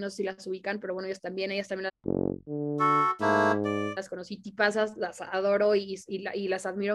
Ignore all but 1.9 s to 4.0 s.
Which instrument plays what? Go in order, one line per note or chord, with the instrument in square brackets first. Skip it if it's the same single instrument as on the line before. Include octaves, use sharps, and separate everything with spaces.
[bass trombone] F#1
D3
[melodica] F#4 A4
[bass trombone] G#2 [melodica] A3 A#3 E4
[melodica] D5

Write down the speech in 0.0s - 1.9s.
no sé si las ubican, pero bueno, ellas también, ellas también